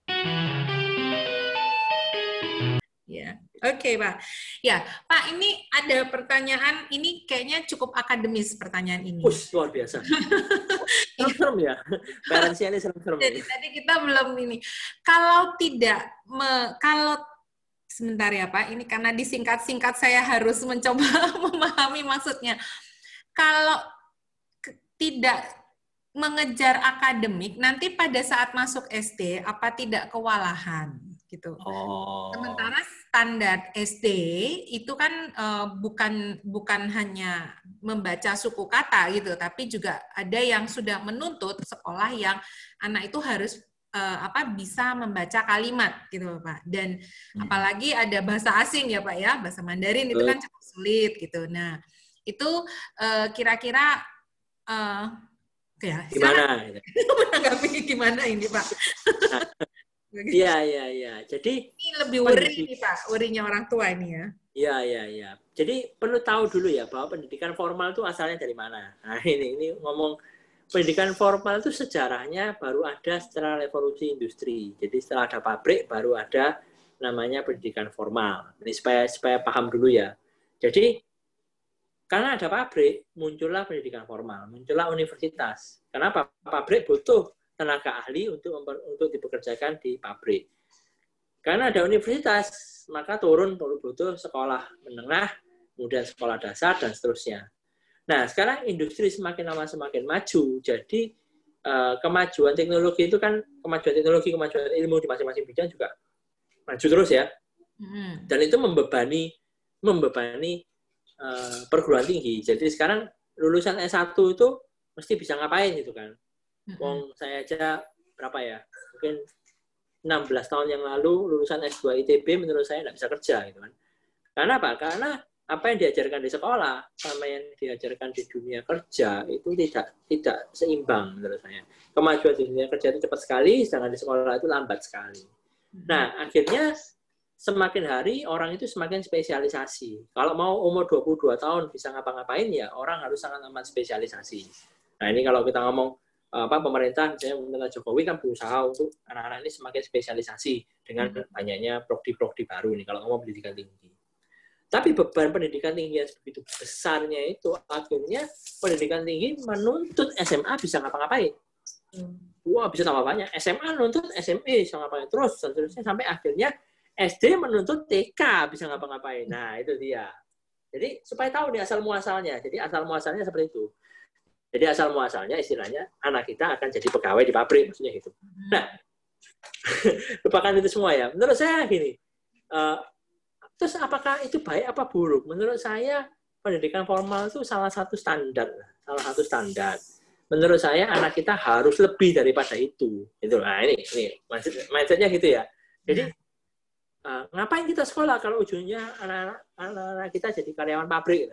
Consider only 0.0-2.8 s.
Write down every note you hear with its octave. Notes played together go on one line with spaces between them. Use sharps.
F#4
E3
C#3
G4
C4
D#5
B4
A5
D#5
G#4
E4
B2